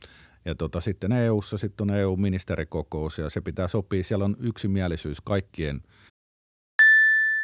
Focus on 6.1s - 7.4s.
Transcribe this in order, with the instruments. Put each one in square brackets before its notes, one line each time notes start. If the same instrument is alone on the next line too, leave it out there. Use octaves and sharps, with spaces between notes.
[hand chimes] A6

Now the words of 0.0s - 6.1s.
Ja tota, sitten EU-ssa sitten on EU-ministerikokous ja se pitää sopia. Siellä on yksimielisyys kaikkien